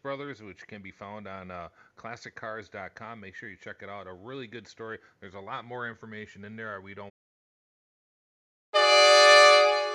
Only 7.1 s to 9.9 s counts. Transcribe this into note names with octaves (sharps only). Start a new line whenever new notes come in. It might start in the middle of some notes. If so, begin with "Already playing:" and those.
F#4 G#4 D5